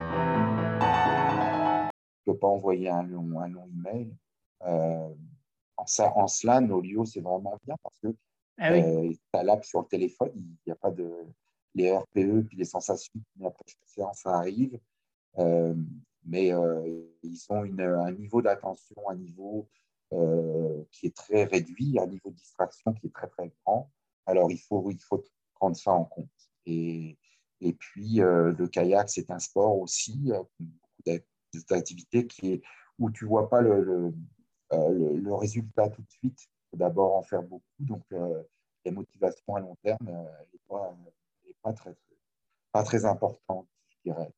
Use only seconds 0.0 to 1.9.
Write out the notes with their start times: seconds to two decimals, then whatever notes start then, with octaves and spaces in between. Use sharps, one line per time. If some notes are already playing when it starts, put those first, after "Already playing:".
Already playing: E2
0.10 C3 E3
0.34 A2
0.58 E3
0.81 E2 F#5 A5
0.93 F#5 A5
1.06 C#3 E3 F#5 A5
1.17 F#5 A5
1.29 G#2 F#5 A5
1.41 E5 G#5
1.53 D#3 E5 G#5
1.65 F#5 A5